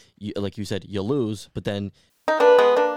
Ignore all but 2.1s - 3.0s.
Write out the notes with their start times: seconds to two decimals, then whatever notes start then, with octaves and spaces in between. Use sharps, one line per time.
2.28 D#4
2.39 A#3 D4 B4
2.59 G#3 B3
2.76 A#3 D4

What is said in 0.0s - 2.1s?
you like you said you lose, but then